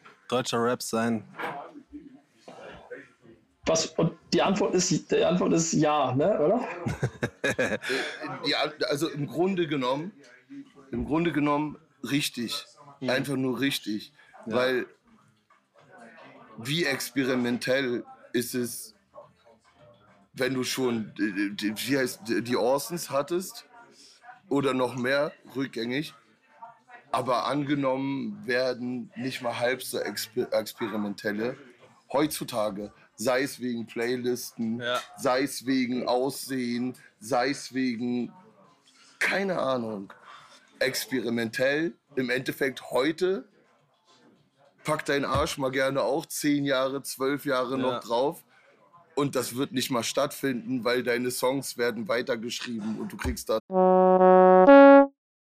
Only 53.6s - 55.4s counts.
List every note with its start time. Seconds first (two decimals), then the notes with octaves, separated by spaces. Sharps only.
53.72 F#3
54.19 F#3
54.67 C#4